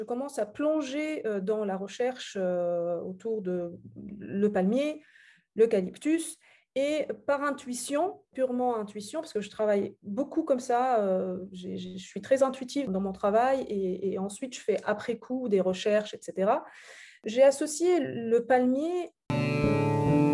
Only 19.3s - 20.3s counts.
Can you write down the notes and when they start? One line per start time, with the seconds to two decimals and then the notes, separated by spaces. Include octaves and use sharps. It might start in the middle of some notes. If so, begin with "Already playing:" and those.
Already playing: B2 D3 A3 C#4
19.63 A2 G#3 C#4
20.06 C#3 E3 B3 D4